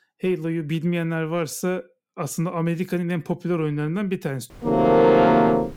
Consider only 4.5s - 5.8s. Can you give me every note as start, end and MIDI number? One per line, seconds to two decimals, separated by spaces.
4.64 5.66 48
4.64 5.66 51
4.64 5.66 53
4.64 5.66 54
4.64 5.66 57
4.64 5.66 58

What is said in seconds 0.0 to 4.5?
Halo'yu bilmeyenler varsa aslında Amerika'nın en popüler oyunlarından bir tanesi.